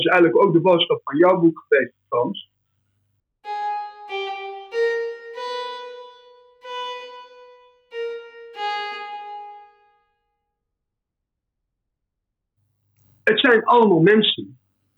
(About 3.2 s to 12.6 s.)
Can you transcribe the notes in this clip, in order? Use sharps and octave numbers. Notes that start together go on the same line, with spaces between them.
G#4
G4
A#4
B4
B4
A#4
G#4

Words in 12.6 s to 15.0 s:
Het zijn allemaal mensen.